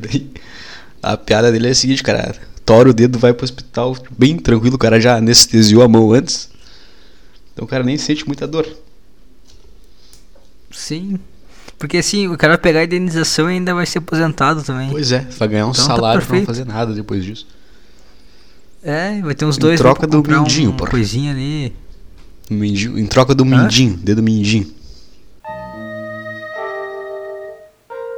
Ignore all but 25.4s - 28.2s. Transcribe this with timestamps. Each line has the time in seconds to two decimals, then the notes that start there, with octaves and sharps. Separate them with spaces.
25.45 B1 D#5 A5
25.73 A2
26.54 G4 A4 E5
27.90 A#4 C5 A#5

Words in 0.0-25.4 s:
Daí a piada dele é a seguinte, cara. Tora o dedo, vai pro hospital, bem tranquilo, o cara já anestesiou a mão antes. Então o cara nem sente muita dor. Sim. Porque assim, o cara vai pegar a indenização e ainda vai ser aposentado também. Pois é, vai ganhar um Então tá salário pra não fazer nada depois disso. É, vai ter uns Em dois troca pra do mindinho, um porra. coisinha ali. Mindinho- em troca do Hã? mindinho, dedo mindinho.